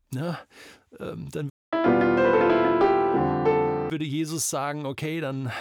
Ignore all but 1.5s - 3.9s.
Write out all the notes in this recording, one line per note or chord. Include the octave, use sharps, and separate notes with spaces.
E4
E2 B2 G3 B3 F4
F4
C5
B4
A4
F4
E4
F4
G4
F2 D3 G3
A4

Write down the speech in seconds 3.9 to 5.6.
würde Jesus sagen, okay, dann